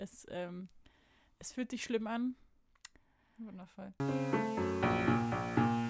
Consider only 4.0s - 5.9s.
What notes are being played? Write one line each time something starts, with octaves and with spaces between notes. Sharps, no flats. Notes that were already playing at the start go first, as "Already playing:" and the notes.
Already playing: C#3
C4
A3
F#2
A#1
A#2
A#1
A#2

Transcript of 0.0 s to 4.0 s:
Es, ähm, es fühlt sich schlimm an, Wundervoll.